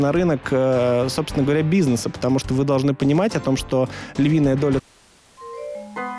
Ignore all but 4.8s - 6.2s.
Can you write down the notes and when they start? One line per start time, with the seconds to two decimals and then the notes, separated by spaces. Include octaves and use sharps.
5.37 A#4 C6
5.53 C5 D5
5.75 G#3
5.96 B3 B4 C6